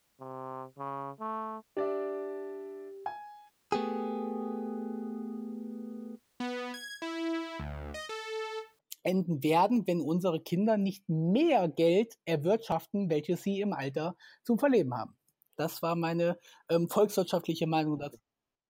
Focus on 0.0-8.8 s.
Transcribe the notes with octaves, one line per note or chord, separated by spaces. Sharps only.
C3
C#3
A3
D4 G4 D5 E5
G#5
A3 B3 G4 G#4
B3
G#6
E4
D2
D#5
A4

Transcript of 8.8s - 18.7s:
enden werden, wenn unsere Kinder nicht mehr Geld erwirtschaften, welches sie im Alter zum Verleben haben. Das war meine ähm, volkswirtschaftliche Meinung dazu.